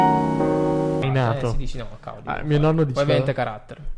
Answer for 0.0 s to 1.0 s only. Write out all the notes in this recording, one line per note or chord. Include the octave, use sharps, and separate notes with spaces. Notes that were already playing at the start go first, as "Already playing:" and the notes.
Already playing: D#3 F#3 A3 C#4 F#5 A#5
D#3 F#3 C4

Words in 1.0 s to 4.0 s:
trainato. Eh, si dici, no, cavolo. Ah, mio fare". nonno diceva- ovviamente carattere.